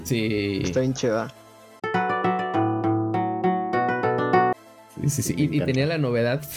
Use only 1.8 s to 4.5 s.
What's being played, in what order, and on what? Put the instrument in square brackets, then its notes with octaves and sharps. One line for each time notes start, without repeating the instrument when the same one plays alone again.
[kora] A4
F#3 B4
D5
F#3 E5
D5
A2 B4
A2
F#3
F#3
B2 F#4
B4
B2 A4
D4
F#3 F#4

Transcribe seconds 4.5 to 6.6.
Sí, sí, sí. Y, tenía la novedad